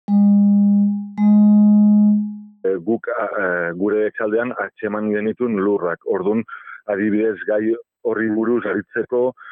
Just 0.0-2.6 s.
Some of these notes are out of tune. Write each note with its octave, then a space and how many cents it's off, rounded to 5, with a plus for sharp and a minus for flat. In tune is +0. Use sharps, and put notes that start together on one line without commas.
G#3 -40
G#3 +10